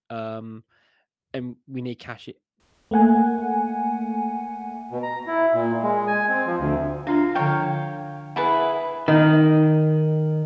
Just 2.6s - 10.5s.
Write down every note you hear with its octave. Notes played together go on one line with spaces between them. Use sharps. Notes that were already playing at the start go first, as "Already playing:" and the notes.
A3 A#3 F#5 G#5
B2
A#5
E4
A#2
G#3
G#5
C4
F3
D2
D4 F4 F5 A#5
D3 F3 C#5 F5 G5
E4 G#4 B4 F#5
D#3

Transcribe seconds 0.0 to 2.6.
Um, and we need cash it.